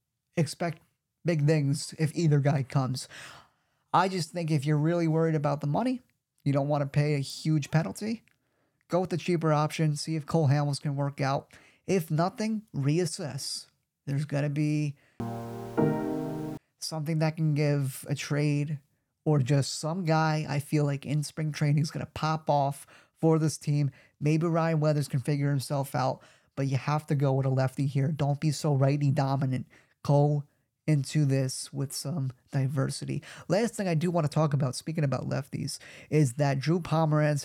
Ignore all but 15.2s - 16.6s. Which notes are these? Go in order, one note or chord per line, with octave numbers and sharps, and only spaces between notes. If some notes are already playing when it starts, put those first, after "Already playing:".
Already playing: A#2 G3
C3 D#3 A3 A#4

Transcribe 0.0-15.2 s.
expect big things if either guy comes. I just think if you're really worried about the money, you don't want to pay a huge penalty, go with the cheaper option, see if Cole Hamels can work out. If nothing, reassess. There's going to be